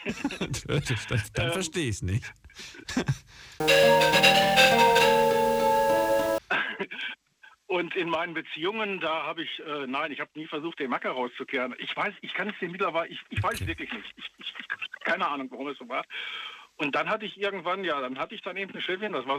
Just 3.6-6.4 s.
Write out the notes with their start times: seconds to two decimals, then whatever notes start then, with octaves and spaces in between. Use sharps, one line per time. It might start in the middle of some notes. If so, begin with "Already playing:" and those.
Already playing: D#3
3.68 C#5
3.82 A#3
4.01 C5
4.12 G3 C#5
4.23 C#5
4.34 D5
4.42 G3
4.56 C5
4.71 A#3
4.78 C5
4.95 C5
5.00 A4 C#5
5.31 A4
5.59 A4
5.89 E4
6.19 E4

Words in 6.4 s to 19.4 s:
Und in meinen Beziehungen, da habe ich, äh, nein, ich habe nie versucht, den Macker rauszukehren. Ich weiß, ich kann es dir mittlerweile, ich, ich weiß wirklich nicht. Ich, ich, keine Ahnung, warum es so war. Und dann hatte ich irgendwann, ja, dann hatte ich dann eben eine Chefin, das war